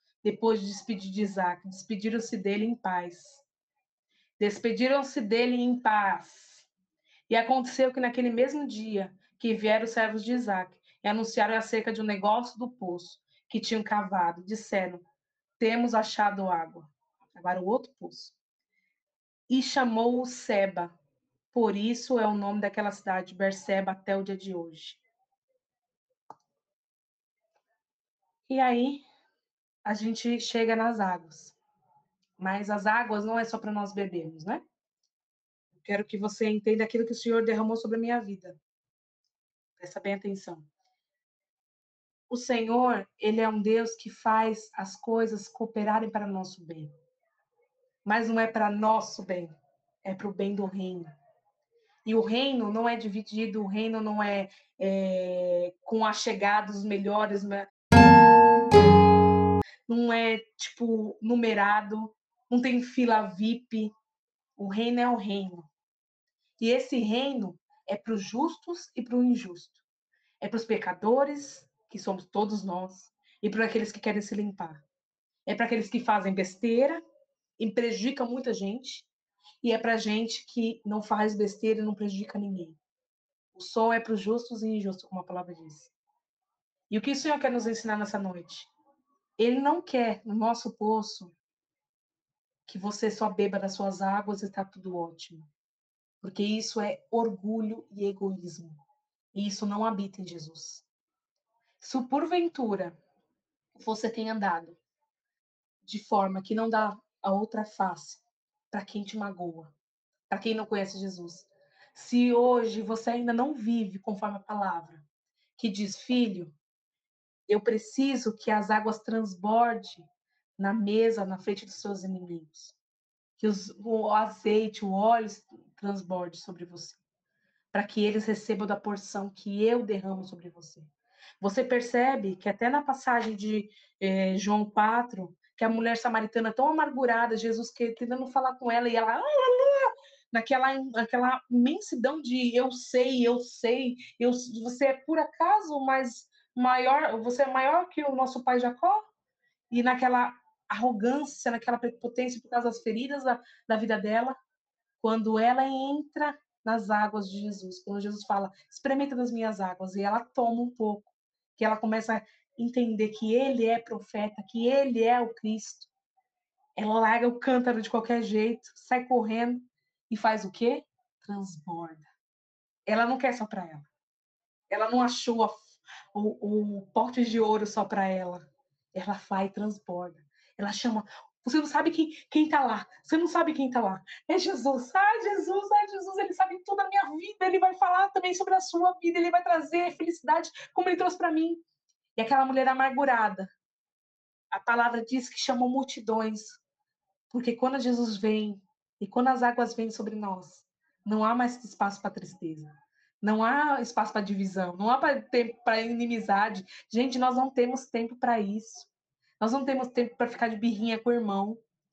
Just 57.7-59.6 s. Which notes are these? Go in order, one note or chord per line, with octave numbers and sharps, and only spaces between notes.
A#3 G#5 A5
F#2 G#4 G#5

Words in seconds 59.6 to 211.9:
não é tipo numerado, não tem fila VIP. O reino é o reino. E esse reino é para os justos e para o injusto. É para os pecadores, que somos todos nós, e para aqueles que querem se limpar. É para aqueles que fazem besteira e prejudicam muita gente, e é para gente que não faz besteira e não prejudica ninguém. O sol é para os justos e injustos, como a palavra diz. E o que o Senhor quer nos ensinar nessa noite? Ele não quer, no nosso poço, que você só beba das suas águas e está tudo ótimo. Porque isso é orgulho e egoísmo. E isso não habita em Jesus. Se porventura você tem andado de forma que não dá a outra face para quem te magoa, para quem não conhece Jesus. Se hoje você ainda não vive conforme a palavra, que diz, filho, eu preciso que as águas transborde na mesa, na frente dos seus inimigos. Que os, o azeite, o óleo transborde sobre você. Para que eles recebam da porção que eu derramo sobre você. Você percebe que até na passagem de eh, João 4, que a mulher samaritana tão amargurada, Jesus que tentando falar com ela, e ela, ah, naquela, naquela imensidão de eu sei, eu sei, eu, você é por acaso mais maior, você é maior que o nosso pai Jacó? E naquela arrogância, naquela prepotência por causa das feridas da, da vida dela, quando ela entra nas águas de Jesus, quando Jesus fala, experimenta das minhas águas, e ela toma um pouco, que ela começa a entender que ele é profeta, que ele é o Cristo. Ela larga o cântaro de qualquer jeito, sai correndo e faz o quê? Transborda. Ela não quer só para ela. Ela não achou a, o, o pote de ouro só para ela. Ela vai e transborda. Ela chama Você não sabe quem, quem tá lá. Você não sabe quem tá lá. É Jesus. Ai, Jesus, ai, Jesus, ele sabe tudo da minha vida. Ele vai falar também sobre a sua vida. Ele vai trazer felicidade como ele trouxe para mim. E aquela mulher amargurada. A palavra diz que chamou multidões. Porque quando Jesus vem e quando as águas vêm sobre nós, não há mais espaço para tristeza. Não há espaço para divisão, não há tempo para inimizade. Gente, nós não temos tempo para isso. Nós não temos tempo para ficar de birrinha com o irmão.